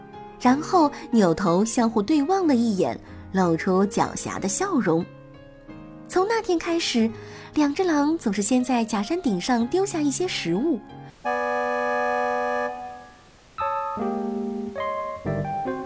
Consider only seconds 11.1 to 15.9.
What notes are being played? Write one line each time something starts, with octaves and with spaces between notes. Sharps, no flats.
B3 D5 G#5
C#5 A5 D#6 E6
G#3 A#3 G4
C#5 D#5 C6
G#1 D3 D#3 G3 D5 E5
G5
C4 F#4 C5